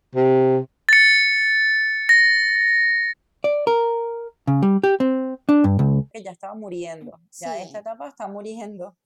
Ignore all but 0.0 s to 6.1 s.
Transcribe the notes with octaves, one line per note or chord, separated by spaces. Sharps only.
C3
A6 C#7
A#6
D5
A#4
C#3
G3
G4
C4
D4
G2
C#2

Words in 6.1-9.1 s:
que ya estaba muriendo. Ya esta etapa está muriendo.